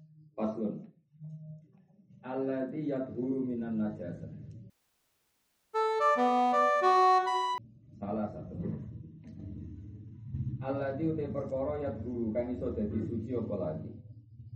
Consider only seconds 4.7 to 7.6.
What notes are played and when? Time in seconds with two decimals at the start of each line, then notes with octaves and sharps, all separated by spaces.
5.74 A4
6.00 D5
6.17 B3
6.53 D5
6.82 F#4
7.26 B5